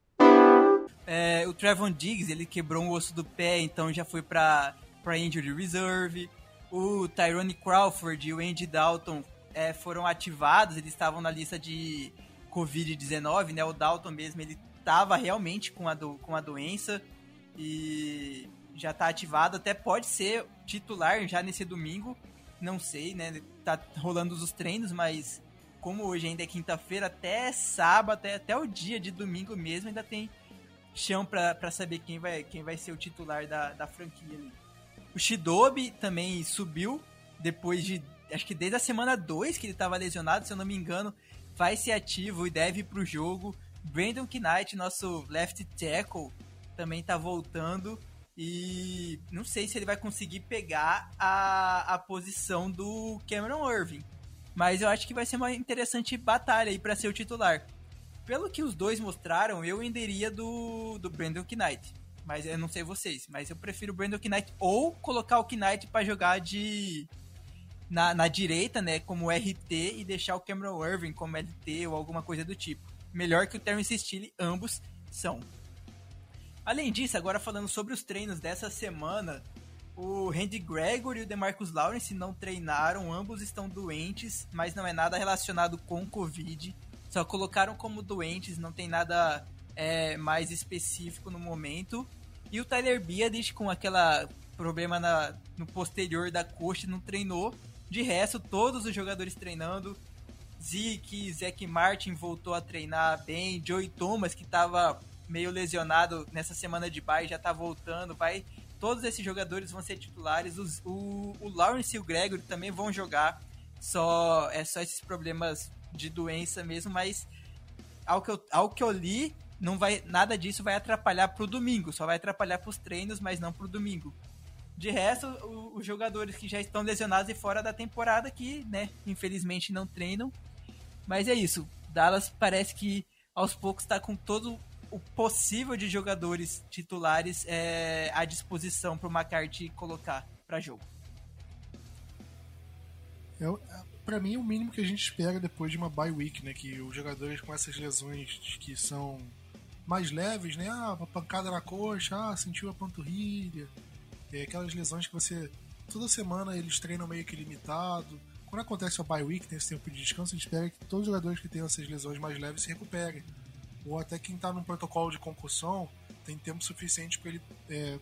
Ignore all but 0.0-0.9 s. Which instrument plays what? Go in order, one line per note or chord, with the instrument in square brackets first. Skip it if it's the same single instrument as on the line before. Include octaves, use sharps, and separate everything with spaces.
[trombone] B3 [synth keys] D4 E4 C5 [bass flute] G4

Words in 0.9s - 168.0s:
É, o Trevon Diggs, ele quebrou um osso do pé, então já foi para injury reserve. O Tyrone Crawford e o Andy Dalton é, foram ativados, eles estavam na lista de Covid-19, né? O Dalton mesmo, ele estava realmente com a, do, com a doença e já está ativado, até pode ser titular já nesse domingo, não sei, né? Tá rolando os treinos, mas como hoje ainda é quinta-feira, até sábado, até, até o dia de domingo mesmo, ainda tem chão para saber quem vai, quem vai ser o titular da, da franquia ali. O Shidobi também subiu depois de. Acho que desde a semana 2 que ele estava lesionado, se eu não me engano, vai ser ativo e deve ir pro jogo. Brandon Knight, nosso left tackle, também está voltando. E não sei se ele vai conseguir pegar a, a posição do Cameron Irving. Mas eu acho que vai ser uma interessante batalha aí para ser o titular. Pelo que os dois mostraram, eu ainda do, do Brandon Knight. Mas eu não sei vocês, mas eu prefiro o Brandon Knight ou colocar o Knight para jogar de na, na direita, né, como RT e deixar o Cameron Irving como LT ou alguma coisa do tipo. Melhor que o Terrence Steele, ambos são. Além disso, agora falando sobre os treinos dessa semana, o Randy Gregory e o DeMarcus Lawrence não treinaram, ambos estão doentes, mas não é nada relacionado com Covid. Só colocaram como doentes, não tem nada é, mais específico no momento. E o Tyler Biadish com aquela problema na, no posterior da coxa não treinou. De resto, todos os jogadores treinando. Zeke, Zach Martin voltou a treinar bem, Joey Thomas, que estava meio lesionado nessa semana de bye, já tá voltando, vai. Todos esses jogadores vão ser titulares. Os, o, o Lawrence e o Gregory também vão jogar. Só é só esses problemas de doença mesmo, mas ao que eu, ao que eu li, não vai nada disso vai atrapalhar pro domingo, só vai atrapalhar pros treinos, mas não pro domingo. De resto, o, os jogadores que já estão lesionados e fora da temporada que, né, infelizmente não treinam. Mas é isso. Dallas parece que aos poucos está com todo o possível de jogadores titulares é, à disposição para o McCarthy colocar para jogo. É, é para mim, é o mínimo que a gente espera depois de uma bye week, né? Que os jogadores com essas lesões que são mais leves, né? Ah, uma pancada na coxa, ah, sentiu a panturrilha. É, aquelas lesões que você. Toda semana eles treinam meio que limitado. Quando acontece a bye week, tem esse tempo de descanso, a gente espera que todos os jogadores que tenham essas lesões mais leves se recuperem ou até quem está num protocolo de concussão tem tempo suficiente para ele é,